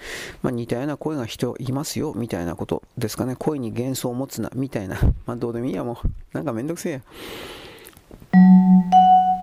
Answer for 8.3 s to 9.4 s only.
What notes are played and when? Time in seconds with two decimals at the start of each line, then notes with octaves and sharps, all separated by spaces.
8.34 F#3
8.92 F#5